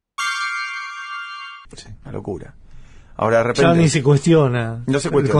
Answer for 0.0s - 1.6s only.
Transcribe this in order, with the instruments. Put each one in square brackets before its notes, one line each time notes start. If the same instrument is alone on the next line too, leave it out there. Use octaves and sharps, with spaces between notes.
[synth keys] C#6 D6 F6 G6 C7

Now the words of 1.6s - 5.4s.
Sí. Una locura. Ahora de repente... Ya ni se cuestiona No se el cuestiona.